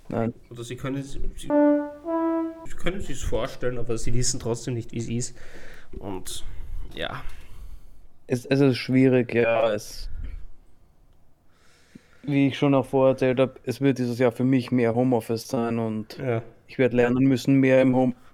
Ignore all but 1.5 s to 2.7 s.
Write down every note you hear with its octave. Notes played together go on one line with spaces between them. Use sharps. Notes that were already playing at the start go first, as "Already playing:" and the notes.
Already playing: D4
E4